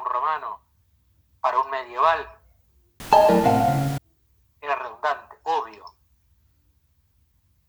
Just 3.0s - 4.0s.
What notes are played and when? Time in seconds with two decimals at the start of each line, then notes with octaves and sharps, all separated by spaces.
3.13 D#5 G#5 A5
3.29 F#3 A3 E4 A#4 D5
3.44 A2 C3 C4 F5 F#5
3.68 C#3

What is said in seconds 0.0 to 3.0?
romano, para un medieval,